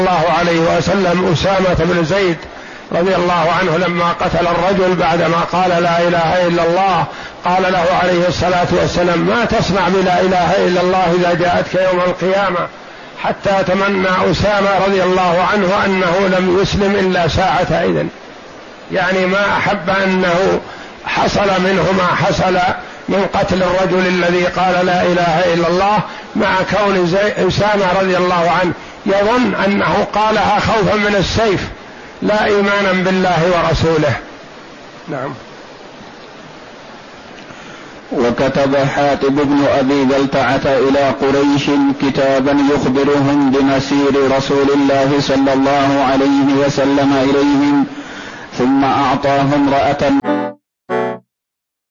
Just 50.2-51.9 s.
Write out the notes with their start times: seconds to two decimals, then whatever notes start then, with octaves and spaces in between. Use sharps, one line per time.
50.24 B2 G#3 B3 D4
50.90 B2 F#3 A3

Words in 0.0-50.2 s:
الله عليه وسلم أسامة بن زيد رضي الله عنه لما قتل الرجل بعدما قال لا إله إلا الله قال له عليه الصلاة والسلام ما تصنع بلا إله إلا الله إذا جاءتك يوم القيامة؟ حتى تمنى أسامة رضي الله عنه أنه لم يسلم إلا ساعة إذن. يعني ما أحب أنه حصل منه ما حصل من قتل الرجل الذي قال لا إله إلا الله مع كون أسامة رضي الله عنه يظن أنه قالها خوفا من السيف لا إيمانا بالله ورسوله. نعم. وكتب حاتب بن أبي بلتعة إلى قريش كتابا يخبرهم بمسير رسول الله صلى الله عليه وسلم إليهم ثم أعطاه امرأة